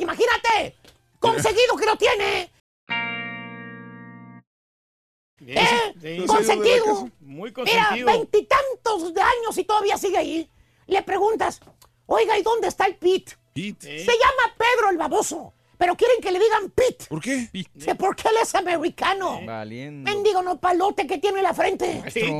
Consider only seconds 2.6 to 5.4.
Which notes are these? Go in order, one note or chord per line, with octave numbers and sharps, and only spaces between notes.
B1 A#3 A#4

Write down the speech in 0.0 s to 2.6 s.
Imagínate. Conseguido que lo tiene.